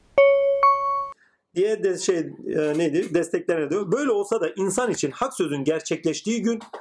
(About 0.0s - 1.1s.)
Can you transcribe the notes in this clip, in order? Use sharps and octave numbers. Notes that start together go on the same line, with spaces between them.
C#5
C#6